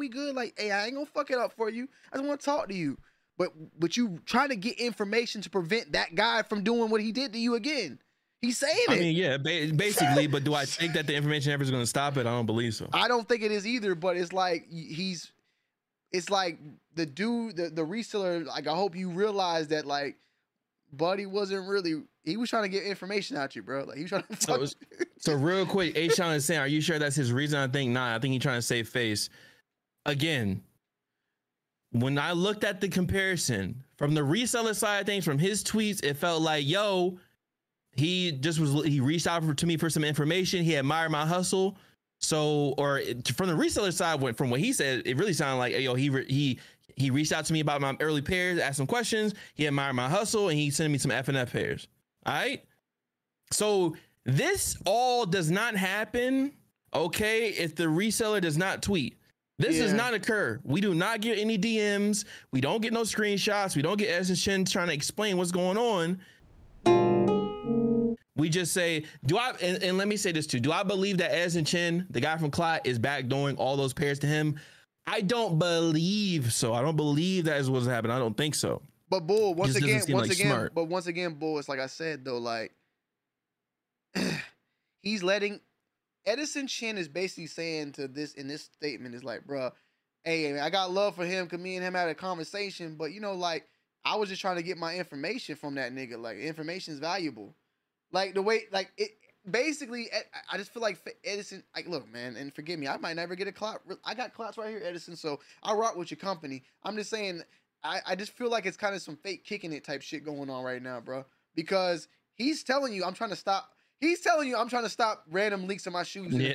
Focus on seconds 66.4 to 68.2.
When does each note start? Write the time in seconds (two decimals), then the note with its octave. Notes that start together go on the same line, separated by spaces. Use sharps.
66.86 G#2 B2 D3 G3 F4
67.28 G#4
67.64 C#3 A3 A#3